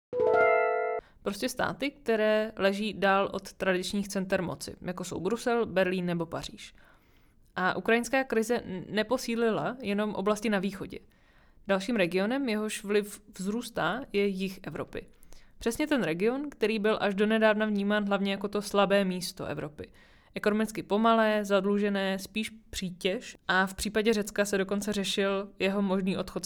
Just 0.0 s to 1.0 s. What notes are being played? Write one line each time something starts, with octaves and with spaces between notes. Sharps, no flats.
B4
A4
E5
F5
E5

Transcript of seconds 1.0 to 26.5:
Prostě státy, které leží dál od tradičních center moci, jako jsou Brusel, Berlín nebo Paříž. A ukrajinská krize neposílila jenom oblasti na východě. Dalším regionem, jehož vliv vzrůstá, je jih Evropy. Přesně ten region, který byl až do nedávna vnímán hlavně jako to slabé místo Evropy– ekonomicky pomalé, zadlužené, spíš přítěž a v případě Řecka se dokonce řešil jeho možný odchod